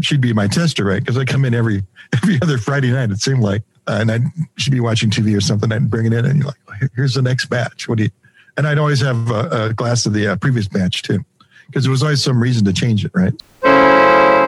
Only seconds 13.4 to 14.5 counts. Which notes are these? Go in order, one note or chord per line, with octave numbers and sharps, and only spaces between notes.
C#3 F#3 A3 C#4 E4 C5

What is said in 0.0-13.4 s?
She'd be my tester, right? Because I come in every every other Friday night. It seemed like, uh, and I'd she'd be watching TV or something. I'd bring it in, and you're like, "Here- here's the next batch. What do you? And I'd always have a, a glass of the uh, previous batch too, because there was always some reason to change it, right?